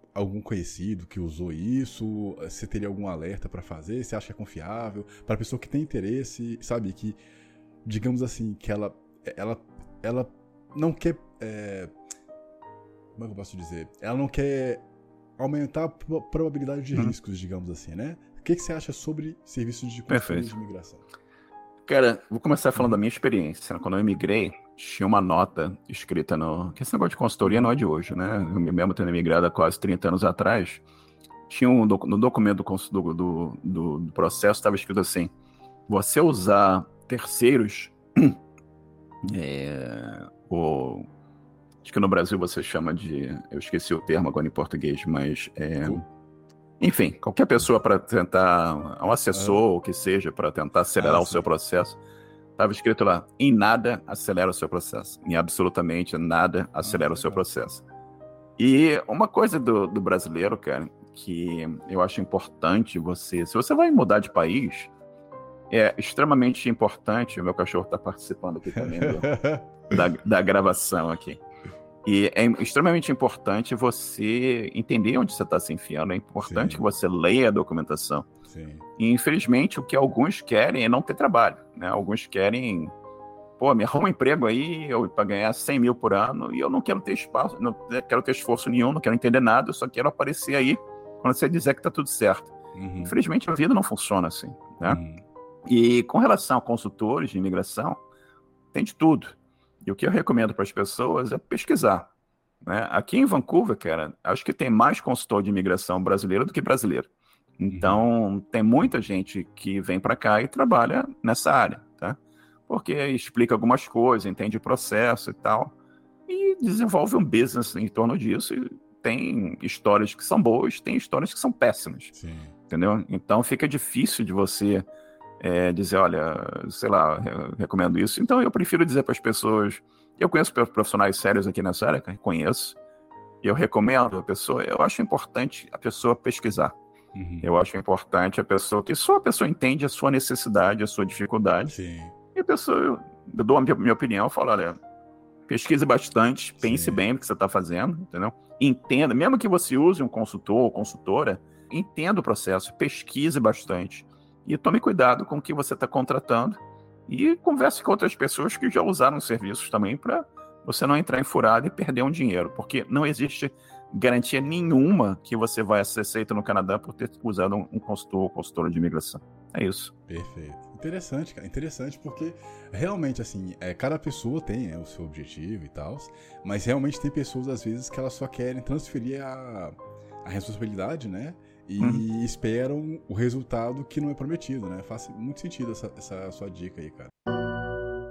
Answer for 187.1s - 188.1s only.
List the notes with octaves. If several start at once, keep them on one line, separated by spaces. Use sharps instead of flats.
A1 A#2 F#4 B4 D5 F#6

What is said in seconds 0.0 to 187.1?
algum conhecido que usou isso? Você teria algum alerta para fazer? Você acha que é confiável? Para a pessoa que tem interesse, sabe, que, digamos assim, que ela, ela, ela não quer. É, como é que eu posso dizer? Ela não quer aumentar a probabilidade de uhum. riscos, digamos assim, né? O que, que você acha sobre serviços de consultoria de imigração? Cara, vou começar falando da minha experiência. Quando eu emigrei, tinha uma nota escrita no. Que esse negócio de consultoria não é de hoje, né? Eu mesmo tendo emigrado há quase 30 anos atrás, tinha um no documento do, do, do, do processo estava escrito assim: você usar terceiros, é, o, acho que no Brasil você chama de, eu esqueci o termo agora em português, mas é, enfim, qualquer pessoa para tentar, um assessor, é. o que seja, para tentar acelerar ah, o seu processo Estava escrito lá: em nada acelera o seu processo. Em absolutamente nada acelera ah, o seu processo. E uma coisa do, do, brasileiro, cara, que eu acho importante você. Se você vai mudar de país, é extremamente importante. O meu cachorro está participando aqui também do, da, da gravação aqui. E é extremamente importante você entender onde você está se enfiando. É importante Sim. que você leia a documentação. Sim. E infelizmente o que alguns querem é não ter trabalho. Né? Alguns querem, pô, me arruma um emprego aí para ganhar 100 mil por ano e eu não quero ter espaço, não quero ter esforço nenhum, não quero entender nada, eu só quero aparecer aí quando você dizer que está tudo certo. Uhum. Infelizmente a vida não funciona assim. Né? Uhum. E com relação a consultores de imigração, tem de tudo. E o que eu recomendo para as pessoas é pesquisar. Né? Aqui em Vancouver, cara, acho que tem mais consultor de imigração brasileiro do que brasileiro. Então, uhum. tem muita gente que vem para cá e trabalha nessa área, tá? Porque explica algumas coisas, entende o processo e tal, e desenvolve um business em torno disso. E tem histórias que são boas, tem histórias que são péssimas, Sim. entendeu? Então, fica difícil de você é, dizer, olha, sei lá, recomendo isso. Então, eu prefiro dizer para as pessoas, eu conheço profissionais sérios aqui nessa área, conheço, eu recomendo a pessoa, eu acho importante a pessoa pesquisar Uhum. Eu acho importante a pessoa, que só a pessoa entende a sua necessidade, a sua dificuldade. Sim. E a pessoa, eu, eu dou a minha, minha opinião, eu falo, olha, pesquise bastante, pense Sim. bem no que você está fazendo, entendeu? Entenda, mesmo que você use um consultor ou consultora, entenda o processo, pesquise bastante e tome cuidado com o que você está contratando e converse com outras pessoas que já usaram serviços também para você não entrar em furada e perder um dinheiro, porque não existe garantia nenhuma que você vai ser aceito no Canadá por ter usado um, consultor ou consultora de imigração. É isso. Perfeito. Interessante, cara. Interessante porque realmente, assim, é, cada pessoa tem é, o seu objetivo e tal, mas realmente tem pessoas, às vezes, que elas só querem transferir a, a responsabilidade, né? E uhum. esperam o resultado que não é prometido, né? Faz muito sentido essa, essa sua dica aí, cara.